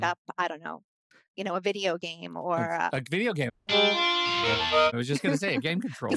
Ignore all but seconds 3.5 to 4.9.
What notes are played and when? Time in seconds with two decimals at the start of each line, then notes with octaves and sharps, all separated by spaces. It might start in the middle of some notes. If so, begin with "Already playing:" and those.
3.70 G3 G#3 D4
3.93 F4
4.26 G3 F5
4.43 E2 A2 A#4 E6
4.60 A5
4.73 A#4 D#5 D#6